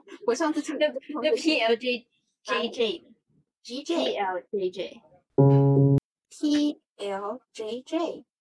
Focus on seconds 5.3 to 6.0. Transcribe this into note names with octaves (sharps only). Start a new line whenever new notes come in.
C#3
C#3